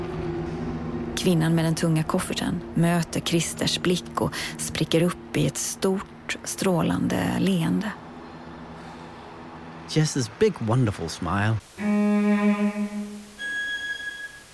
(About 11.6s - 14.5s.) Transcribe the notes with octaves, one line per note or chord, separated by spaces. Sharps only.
G#3
G#6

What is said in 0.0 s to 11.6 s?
Kvinnan med den tunga kofferten möter Christers blick och spricker upp i ett stort, strålande leende. This big, wonderful smile.